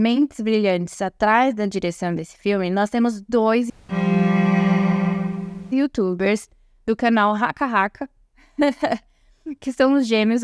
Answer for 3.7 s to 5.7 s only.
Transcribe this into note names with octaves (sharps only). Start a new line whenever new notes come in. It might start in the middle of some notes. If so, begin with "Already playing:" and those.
F3 G3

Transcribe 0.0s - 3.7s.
mentes brilhantes atrás da direção desse filme, nós temos dois